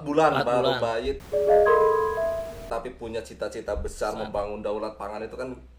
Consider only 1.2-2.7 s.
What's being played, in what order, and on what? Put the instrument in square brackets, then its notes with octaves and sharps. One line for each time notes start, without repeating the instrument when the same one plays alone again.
[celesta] G#4 D5
G#4 D#5 F5
A4 A#4 B5 C6 D#6 G#6
E5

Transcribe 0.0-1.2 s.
bulan Empat baru bulan. bayi